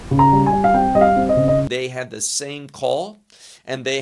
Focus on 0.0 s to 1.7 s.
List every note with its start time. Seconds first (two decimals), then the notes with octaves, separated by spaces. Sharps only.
0.11 C#3
0.19 A#5
0.33 G3
0.46 G#5
0.53 G3
0.64 F5
0.74 C4 G5
0.95 G3 D#5
1.01 F5
1.16 C4
1.29 D#5
1.36 C#3
1.48 D#5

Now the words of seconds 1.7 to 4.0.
they had the same call and they